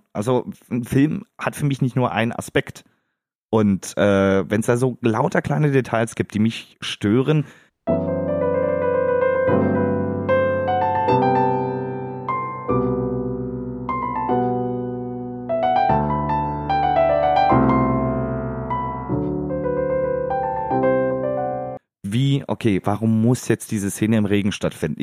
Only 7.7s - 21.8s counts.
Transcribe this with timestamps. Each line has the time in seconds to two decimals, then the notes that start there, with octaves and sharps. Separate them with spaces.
7.87 F#2 E3 B3 E4 E5
8.07 C5
8.28 D5
8.41 B4
8.54 C5
8.62 D5
8.68 C5
8.82 B4
8.94 C5
9.08 B4
9.21 C5
9.35 C5
9.47 G2 D3 F#3 A3 C4 B4
9.62 C5
9.75 B4
10.29 C5
10.68 F#5
10.81 A5
10.95 A5
11.08 C3 G3 B3 A5
11.22 G5
11.35 A5
12.28 C6
12.68 C2 B2 G3 B3 D6
13.89 C6
14.02 B5
14.16 A5
14.29 B2 G3 B3 F#5
15.49 E5
15.63 F#5
15.76 G5
15.89 D2 D3 A3 A5
16.10 B5
16.29 A5
16.70 G5
16.83 F#5
16.96 E5
17.09 D5
17.23 F#5
17.36 G5
17.49 C2 B2 A3 C4 E4 C6
17.69 C6
18.70 B5
19.09 D2 D3 F#3
19.50 C5
19.64 B4
19.77 C5
19.90 C5
20.04 B4
20.30 G5
20.43 A5
20.56 A5
20.71 C3 G3 C4 E4 G5
20.83 C5
21.11 C5
21.23 D5
21.37 F#5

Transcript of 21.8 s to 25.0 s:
wie, okay, warum muss jetzt diese Szene im Regen stattfinden?